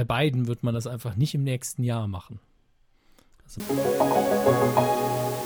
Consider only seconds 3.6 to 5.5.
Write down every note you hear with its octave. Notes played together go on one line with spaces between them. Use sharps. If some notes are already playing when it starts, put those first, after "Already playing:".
Already playing: G#3
C#3 G#4
C#5
G#3 F#4 B4
C#3 D#5 G#5
G#5
G#3 C#5 F#5
C#5
G#3 B4 D#5
B2 G#4 C#5
B2 G#4
B2 D#5 G#5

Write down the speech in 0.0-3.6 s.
beiden wird man das einfach nicht im nächsten Jahr machen. Also